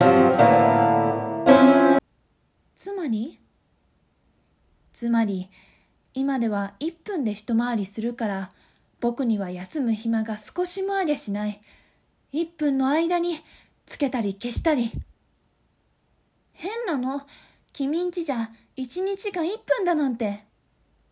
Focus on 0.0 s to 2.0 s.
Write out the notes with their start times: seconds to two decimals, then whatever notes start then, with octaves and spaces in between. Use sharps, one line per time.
0.01 G2 F3 F#3 C4
0.38 A2 D3 A#3 B3 E4
1.46 F3 C4 C#4 E4 F4